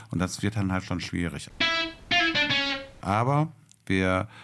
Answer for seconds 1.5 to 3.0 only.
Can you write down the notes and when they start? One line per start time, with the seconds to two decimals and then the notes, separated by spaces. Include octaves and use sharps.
1.61 E4
2.12 F4
2.20 E4
2.36 D4
2.51 C#4